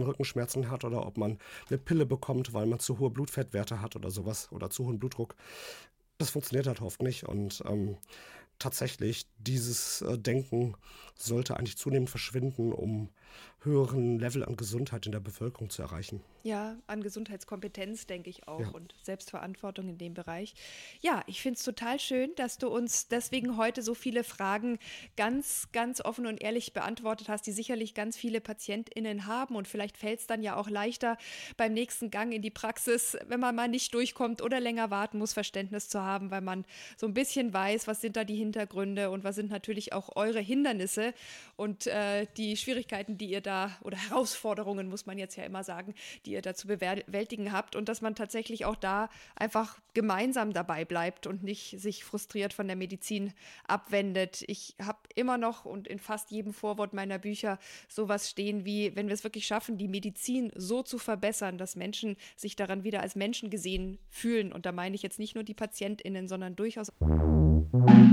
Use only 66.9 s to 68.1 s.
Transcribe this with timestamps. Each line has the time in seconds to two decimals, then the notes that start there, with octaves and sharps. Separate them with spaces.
67.01 D#2
67.73 B2
67.87 G3 A3 B3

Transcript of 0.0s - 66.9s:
Rückenschmerzen hat oder ob man eine Pille bekommt, weil man zu hohe Blutfettwerte hat oder sowas oder zu hohen Blutdruck. Das funktioniert halt oft nicht. Und ähm, tatsächlich, dieses äh, Denken sollte eigentlich zunehmend verschwinden, um höheren Level an Gesundheit in der Bevölkerung zu erreichen. Ja, an Gesundheitskompetenz denke ich auch ja. und Selbstverantwortung in dem Bereich. Ja, ich finde es total schön, dass du uns deswegen heute so viele Fragen ganz, ganz offen und ehrlich beantwortet hast, die sicherlich ganz viele PatientInnen haben und vielleicht fällt es dann ja auch leichter beim nächsten Gang in die Praxis, wenn man mal nicht durchkommt oder länger warten muss, Verständnis zu haben, weil man so ein bisschen weiß, was sind da die Hintergründe und was sind natürlich auch eure Hindernisse und äh, die Schwierigkeiten, die ihr da oder Herausforderungen, muss man jetzt ja immer sagen, die ihr da zu bewältigen habt und dass man tatsächlich auch da einfach gemeinsam dabei bleibt und nicht sich frustriert von der Medizin abwendet. Ich habe immer noch und in fast jedem Vorwort meiner Bücher sowas stehen wie, wenn wir es wirklich schaffen, die Medizin so zu verbessern, dass Menschen sich daran wieder als Menschen gesehen fühlen, und da meine ich jetzt nicht nur die PatientInnen, sondern durchaus